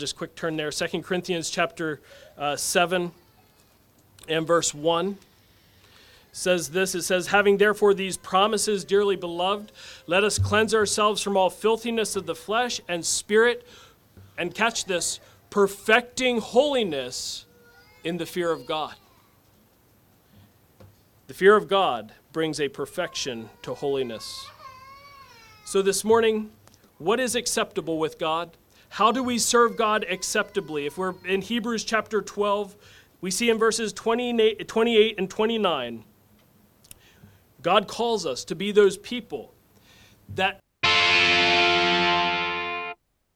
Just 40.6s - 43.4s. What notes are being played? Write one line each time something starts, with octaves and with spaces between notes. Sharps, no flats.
F4 A4